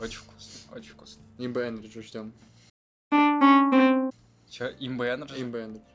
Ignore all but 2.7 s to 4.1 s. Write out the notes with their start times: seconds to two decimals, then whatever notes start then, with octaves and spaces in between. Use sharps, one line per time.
3.12 D4
3.42 C#4
3.72 C4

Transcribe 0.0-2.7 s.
Очень вкусно, очень вкусно. Имба Energy ждем.